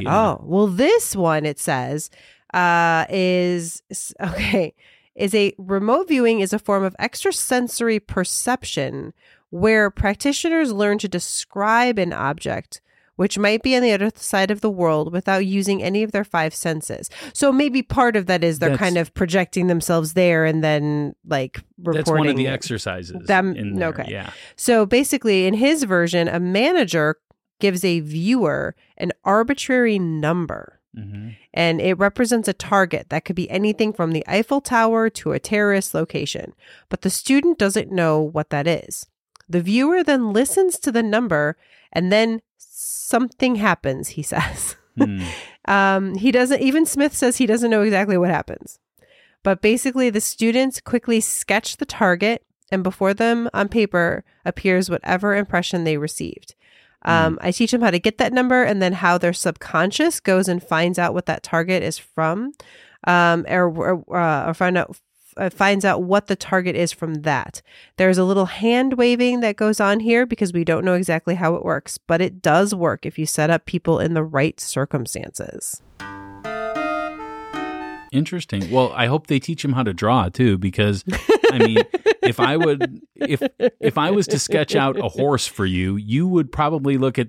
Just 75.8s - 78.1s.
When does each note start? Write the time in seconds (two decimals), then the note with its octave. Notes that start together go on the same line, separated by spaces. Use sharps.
76.00 G2
76.44 A3 F5 D#6
76.75 D#4 D#5 F5
77.19 A4
77.53 D#4 F#4
77.80 A5